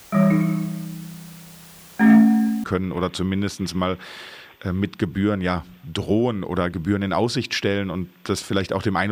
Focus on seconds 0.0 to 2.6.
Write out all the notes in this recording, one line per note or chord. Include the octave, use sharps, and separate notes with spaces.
E3 G3
D#4
A3 C#4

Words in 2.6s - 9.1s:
können oder zumindest mal mit Gebühren ja drohen oder Gebühren in Aussicht stellen und das vielleicht auch dem einen